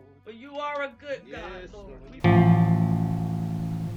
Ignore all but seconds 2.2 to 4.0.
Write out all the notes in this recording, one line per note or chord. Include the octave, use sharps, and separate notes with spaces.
A1 F3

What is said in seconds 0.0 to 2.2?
For you are a good God, Yes, Lord. Lord.